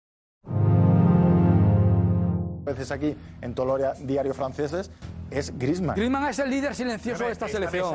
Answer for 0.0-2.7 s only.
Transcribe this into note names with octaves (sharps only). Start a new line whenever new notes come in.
F2 G#2 C3 D#3 F3